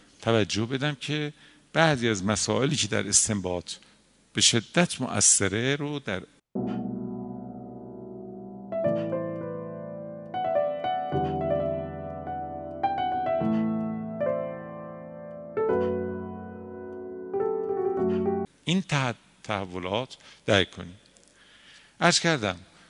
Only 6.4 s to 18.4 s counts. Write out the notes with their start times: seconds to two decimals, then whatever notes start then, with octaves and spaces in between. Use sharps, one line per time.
6.55 C2 B2 F#3 A3
8.72 E5
8.84 A2 E3 A3 D5
9.12 C5
9.41 B4
10.34 F#5
10.44 E5
10.55 D5
10.84 F#5
11.12 E2 D3 G3 F#5
11.41 E5
11.50 D5
11.60 E5
12.27 F#5
12.83 G5
12.98 F#5
13.12 F#5
13.26 E5
13.40 A2 E3 A3
14.21 D5
14.26 C5
15.57 A4
15.69 F#2 F#3 A3 B4
17.33 G4
17.40 A4
17.69 G4
17.77 F#4
17.85 G4
17.97 F#2 F#3 A3 F#4
18.26 G4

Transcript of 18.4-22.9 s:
این تحولات درک کنیم. ارز کردم